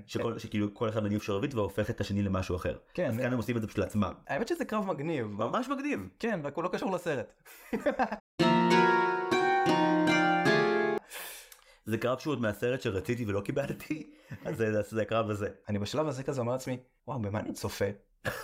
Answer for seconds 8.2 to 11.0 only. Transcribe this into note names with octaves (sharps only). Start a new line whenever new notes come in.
F3 A#3 E5 A#5
F#4 A#4 B4 C#5
F#4 G5
F3 D#4
D5 F5 G5
A3 F4 G4 G#4